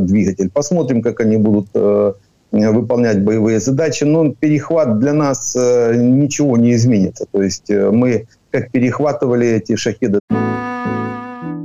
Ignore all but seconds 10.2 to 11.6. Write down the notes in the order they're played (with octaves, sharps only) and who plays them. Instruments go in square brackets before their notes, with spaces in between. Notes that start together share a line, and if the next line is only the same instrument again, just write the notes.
[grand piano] A1 A2 A3 F#4 A4 [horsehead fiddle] B3
[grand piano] A1 A2 A3 F#4 A4
E3 D4